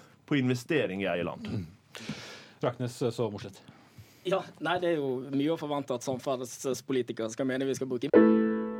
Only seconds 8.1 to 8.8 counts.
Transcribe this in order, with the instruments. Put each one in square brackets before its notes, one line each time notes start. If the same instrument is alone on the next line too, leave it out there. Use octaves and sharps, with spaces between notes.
[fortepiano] A3 E4 B4